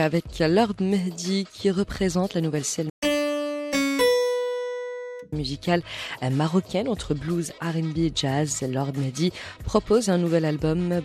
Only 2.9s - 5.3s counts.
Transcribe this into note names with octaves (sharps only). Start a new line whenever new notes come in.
D4
C#4
B4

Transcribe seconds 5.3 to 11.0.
musicale marocaine entre blues, R&B et jazz. Lord Mehdi propose un nouvel album